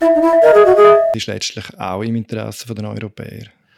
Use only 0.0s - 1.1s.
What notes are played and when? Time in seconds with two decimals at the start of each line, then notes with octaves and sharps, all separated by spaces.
0.01 E4 E5
0.15 D#4
0.22 E4
0.33 E5
0.43 A#4 D#5
0.54 G#4
0.66 F#4
0.76 G#4
0.84 E5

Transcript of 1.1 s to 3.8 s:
ist letztlich auch im Interesse der Europäer.